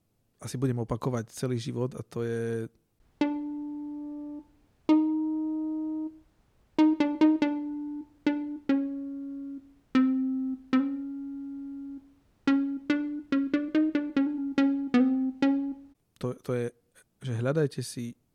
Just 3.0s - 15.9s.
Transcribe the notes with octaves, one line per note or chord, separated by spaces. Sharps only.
D4
D#4
D#4
D4
D#4
D4
D4
C#4
C4
C4
C#4
C#4
D4
C#4
D4
D#4
D4
C#4
D4
C#4
C#4
B3
C4
C#4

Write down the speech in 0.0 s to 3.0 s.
asi budem opakovať celý život a to je,